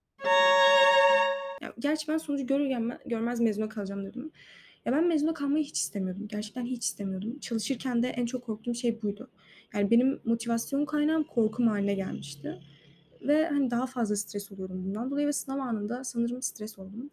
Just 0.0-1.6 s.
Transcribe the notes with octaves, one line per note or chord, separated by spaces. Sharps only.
C#5 A#5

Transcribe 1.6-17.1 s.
Ya, gerçi ben sonucu görür görmez mezuna kalacağım dedim. Ya ben mezuna kalmayı hiç istemiyordum. Gerçekten hiç istemiyordum. Çalışırken de en çok korktuğum şey buydu. Yani benim motivasyon kaynağım korkum haline gelmişti. Ve hani daha fazla stres oluyorum bundan dolayı ve sınav anında sanırım stres oldum.